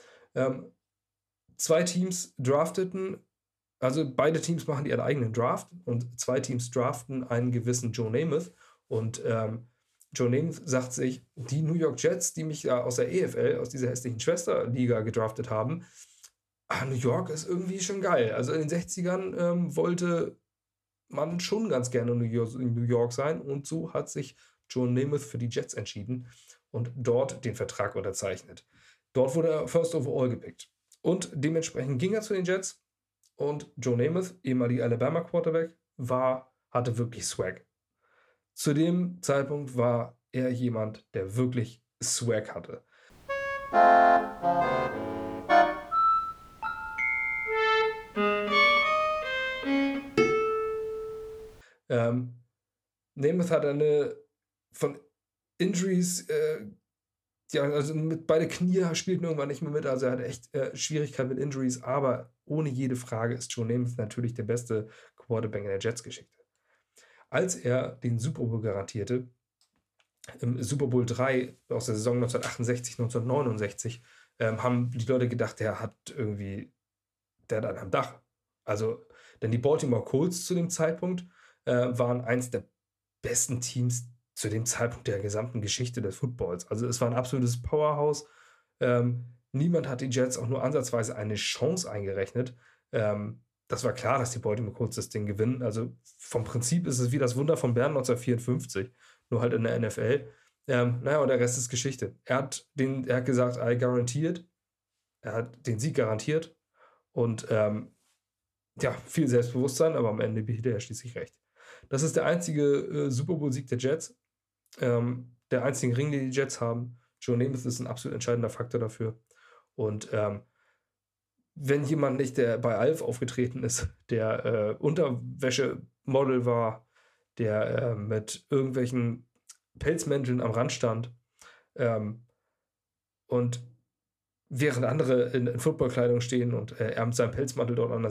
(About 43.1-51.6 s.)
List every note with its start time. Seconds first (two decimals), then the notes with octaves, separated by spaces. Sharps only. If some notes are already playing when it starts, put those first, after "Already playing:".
43.29 C#5
43.73 G#3 A3 C4 F4
44.42 C#3 F3
44.60 D2 C3 B3 C5
44.92 F#2 A2
45.49 G3 D#4 F4 D5 F#5 C#6
45.92 E6
46.63 A5 E6 F6
46.98 C7 C#7
47.48 A4
48.15 G#3
48.48 D5 C#6
48.84 D#5
49.24 C5
49.65 C#4
50.17 A4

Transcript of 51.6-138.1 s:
Ähm, Namath hat eine von Injuries, äh, ja, also mit beide Knie spielten irgendwann nicht mehr mit, also er hatte echt äh, Schwierigkeiten mit Injuries, aber ohne jede Frage ist Joe Namath natürlich der beste Quarterback in der Jets-Geschichte. Als er den Super Bowl garantierte, im Super Bowl 3 aus der Saison 1968, 1969, ähm, haben die Leute gedacht, der hat irgendwie der dann am Dach. Also, denn die Baltimore Colts zu dem Zeitpunkt äh, waren eins der besten Teams zu dem Zeitpunkt der gesamten Geschichte des Footballs. Also es war ein absolutes Powerhouse. Ähm, niemand hat die Jets auch nur ansatzweise eine Chance eingerechnet. Ähm, das war klar, dass die Baltimore Colts das Ding gewinnen. Also vom Prinzip ist es wie das Wunder von Bern 1954, nur halt in der NFL. Ähm, naja, und der Rest ist Geschichte. Er hat, den, er hat gesagt, I guaranteed. Er hat den Sieg garantiert und ähm, ja, viel Selbstbewusstsein, aber am Ende behielt er schließlich recht. Das ist der einzige äh, Super Bowl-Sieg der Jets. Ähm, der einzige Ring, den die Jets haben. Joe Namath ist ein absolut entscheidender Faktor dafür. Und ähm, wenn jemand nicht der bei Alf aufgetreten ist, der äh, Unterwäschemodel war, der äh, mit irgendwelchen Pelzmänteln am Rand stand ähm, und während andere in, in Footballkleidung stehen und äh, er mit seinem Pelzmantel dort an der